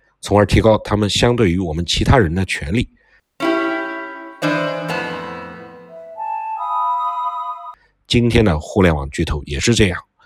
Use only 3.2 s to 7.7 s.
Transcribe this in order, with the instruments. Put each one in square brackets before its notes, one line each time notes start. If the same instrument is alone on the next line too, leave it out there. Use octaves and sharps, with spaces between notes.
[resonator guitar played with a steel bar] C#4 E4 G4
E3 D4 C5 D#5
F2 A2 B3 A5
[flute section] E5
G#5 A5
F5 B5 D#6 E6